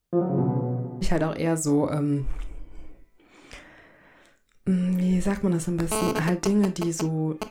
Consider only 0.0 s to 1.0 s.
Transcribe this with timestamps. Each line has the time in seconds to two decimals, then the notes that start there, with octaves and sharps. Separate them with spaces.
0.13 F3
0.21 F#3
0.30 C#3
0.38 B2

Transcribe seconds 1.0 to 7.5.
ich halt auch eher so, ähm, hm, wie sagt man das am besten? Halt Dinge, die so